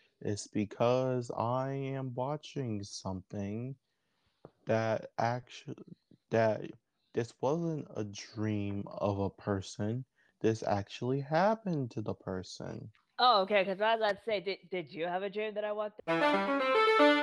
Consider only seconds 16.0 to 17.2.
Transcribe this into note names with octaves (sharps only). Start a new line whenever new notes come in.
E3
D4
G3
C#4
C4
A4
A4
D4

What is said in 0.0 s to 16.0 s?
It's because I am watching something that actually that this wasn't a dream of a person. This actually happened to the person. Oh, okay. Because I was about to say, did, did you have a dream that I walked